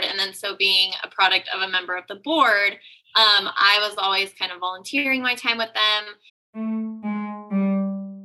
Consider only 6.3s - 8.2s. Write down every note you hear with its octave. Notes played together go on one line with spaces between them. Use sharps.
A3
G#3
G3